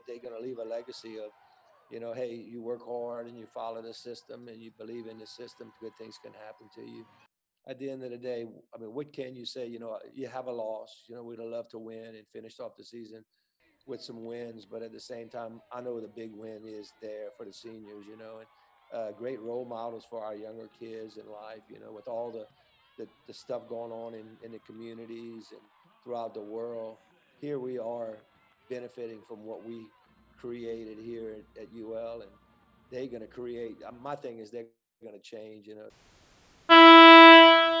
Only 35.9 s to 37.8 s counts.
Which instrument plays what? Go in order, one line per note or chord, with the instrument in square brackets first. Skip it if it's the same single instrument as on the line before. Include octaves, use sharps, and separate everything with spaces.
[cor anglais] E4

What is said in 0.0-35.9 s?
they're going to leave a legacy of, you know, hey, you work hard and you follow the system and you believe in the system. Good things can happen to you. At the end of the day, I mean, what can you say? You know, you have a loss. You know, we'd have loved to win and finish off the season with some wins, but at the same time, I know the big win is there for the seniors. You know, and uh, great role models for our younger kids in life. You know, with all the the, the stuff going on in, in the communities and throughout the world. Here we are benefiting from what we created here at, at UL, and they're going to create. Uh, my thing is they're going to change. You know,